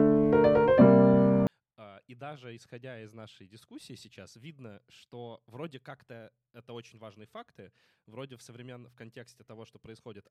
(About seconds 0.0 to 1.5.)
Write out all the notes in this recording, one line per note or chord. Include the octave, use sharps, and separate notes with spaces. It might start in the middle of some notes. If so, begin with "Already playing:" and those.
Already playing: D3 A3
A#4
D5
A#4
C5
C3 G3 A#3 D5